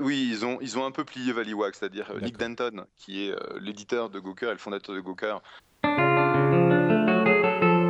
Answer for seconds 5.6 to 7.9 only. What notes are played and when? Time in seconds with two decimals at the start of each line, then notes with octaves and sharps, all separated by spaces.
5.84 D4
5.97 C#3 F4
6.17 D4
6.34 C#3
6.52 F3
6.71 D4
6.90 A3
7.08 F#3 F#4
7.26 F#3 G#4
7.43 F#3 A4
7.62 F3 A4